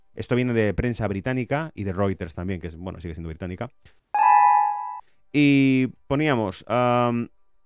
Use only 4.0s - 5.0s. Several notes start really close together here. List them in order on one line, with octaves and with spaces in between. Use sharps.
G#5 A5 B5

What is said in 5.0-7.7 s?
Y poníamos,